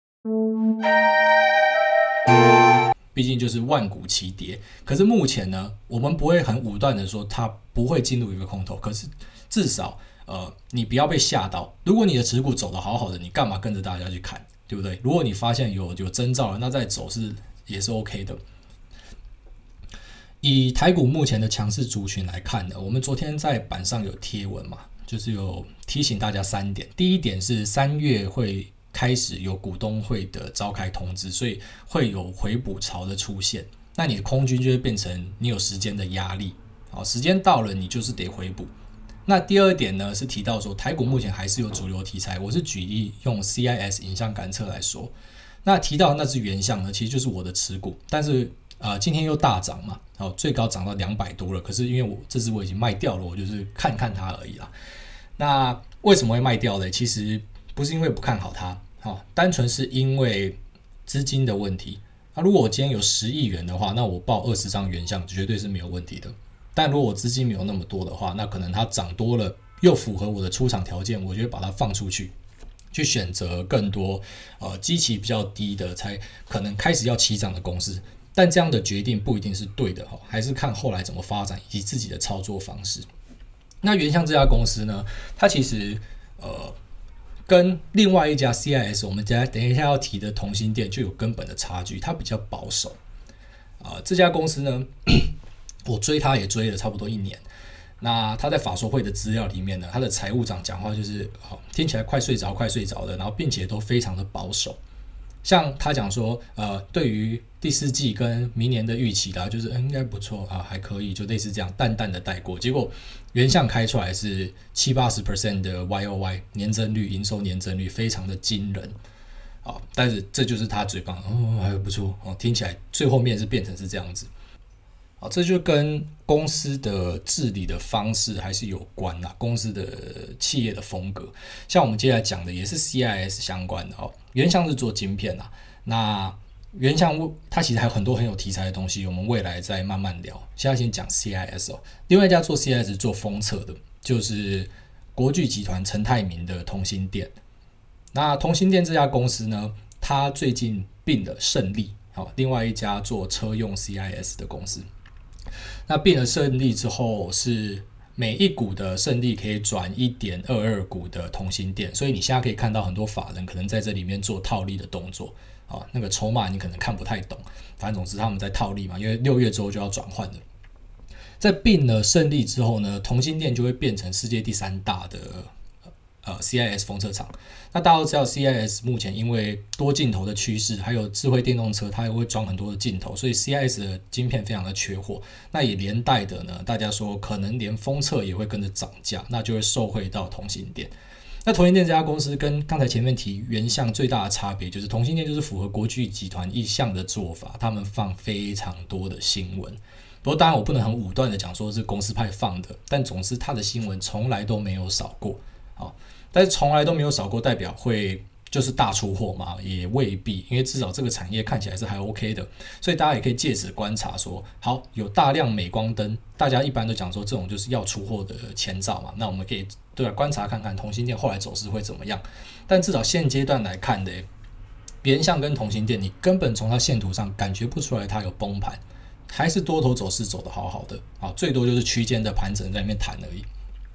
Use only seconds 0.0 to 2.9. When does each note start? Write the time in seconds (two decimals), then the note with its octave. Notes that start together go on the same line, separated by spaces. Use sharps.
0.25 A3
0.83 D#5 G5 A#5
1.74 E5
2.27 B2 A#3 F4 A4 G5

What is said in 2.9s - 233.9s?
毕竟就是万古齐跌。可是目前呢，我们不会很武断的说它不会进入一个空头，可是至少呃，你不要被吓到。如果你的持股走得好好的，你干嘛跟着大家去砍，对不对？如果你发现有有征兆了，那再走是。也是 OK 的。以台股目前的强势族群来看呢，我们昨天在板上有贴文嘛，就是有提醒大家三点。第一点是三月会开始有股东会的召开通知，所以会有回补潮的出现。那你的空军就会变成你有时间的压力，好，时间到了你就是得回补。那第二点呢是提到说台股目前还是有主流题材，我是举例用 CIS 影像感测来说。那提到那只原相呢，其实就是我的持股，但是呃，今天又大涨嘛，好，最高涨到两百多了。可是因为我这只我已经卖掉了，我就是看看它而已啦。那为什么会卖掉呢？其实不是因为不看好它，好，单纯是因为资金的问题。那如果我今天有十亿元的话，那我报二十张原相绝对是没有问题的。但如果我资金没有那么多的话，那可能它涨多了又符合我的出场条件，我就会把它放出去。去选择更多呃基期比较低的，才可能开始要起涨的公司，但这样的决定不一定是对的哈，还是看后来怎么发展以及自己的操作方式。那原相这家公司呢，它其实呃 跟另外一家 CIS，我们家等一下要提的同心店就有根本的差距，它比较保守 啊、这家公司呢，我追它也追了差不多一年。那他在法说会的资料里面呢，他的财务长讲话就是哦，听起来快睡着、快睡着的，然后并且都非常的保守。像他讲说，呃，对于第四季跟明年的预期的，就是应该不错啊，还可以，就类似这样淡淡的带过。结果 原相开出来是七八十 percent 的 Y O Y 年增率，营收年增率非常的惊人 啊。但是这就是他嘴巴哦，还不错哦，听起来最后面是变成是这样子。好，这就跟公司的治理的方式还是有关啦。公司的企业的风格，像我们接下来讲的也是 CIS 相关的哦。原相是做晶片啦，那原相它其实还有很多很有题材的东西，我们未来再慢慢聊。现在先讲 CIS 哦。另外一家做 CIS 做封测的，就是 国巨集团陈泰铭的同心电。那同心电这家公司呢，它最近并了胜利，好，另外一家做车用 CIS 的公司。那并了胜利之后，是每一股的胜利可以转一点二二股的同心电，所以你现在可以看到很多法人可能在这里面做套利的动作啊，那个筹码你可能看不太懂，反正总之他们在套利嘛，因为六月之后就要转换了。在并了胜利之后呢，同心电就会变成世界第三大的。呃，CIS 封测厂，那大家都知道，CIS 目前因为多镜头的趋势，还有智慧电动车，它也会装很多的镜头，所以 CIS 的晶片非常的缺货。那也连带的呢，大家说可能连封测也会跟着涨价，那就会受惠到同心电。那同心电这家公司跟刚才前面提原相最大的差别，就是同心电就是符合国巨集团意向的做法，他们放非常多的新闻。不过当然我不能很武断的讲说是公司派放的，但总之他的新闻从来都没有少过。好。但是从来都没有少过，代表会就是大出货嘛？也未必，因为至少这个产业看起来是还 OK 的，所以大家也可以借此观察说，好，有大量镁光灯，大家一般都讲说这种就是要出货的前兆嘛。那我们可以对来观察看看同心电后来走势会怎么样。但至少现阶段来看的，原相跟同心电，你根本从它线图上感觉不出来它有崩盘，还是多头走势走得好好的啊，最多就是区间的盘整在那边弹而已。